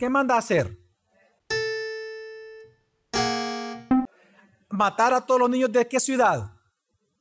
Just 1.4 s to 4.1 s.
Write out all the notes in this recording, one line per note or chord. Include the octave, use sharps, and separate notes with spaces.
A4
A#3 G#4 F#5
C4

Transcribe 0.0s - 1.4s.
¿Qué manda hacer?